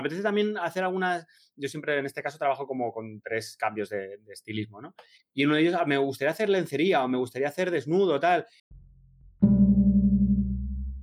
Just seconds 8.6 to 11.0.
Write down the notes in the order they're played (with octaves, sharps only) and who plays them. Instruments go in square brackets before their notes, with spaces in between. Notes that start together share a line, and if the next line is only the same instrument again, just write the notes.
[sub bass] F1
[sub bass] C2 [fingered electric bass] B2 G3 G#3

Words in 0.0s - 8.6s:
apetece también hacer algunas, yo siempre en este caso trabajo como con tres cambios de, estilismo, ¿no? Y uno de ellos, ah, me gustaría hacer lencería o me gustaría hacer desnudo, tal,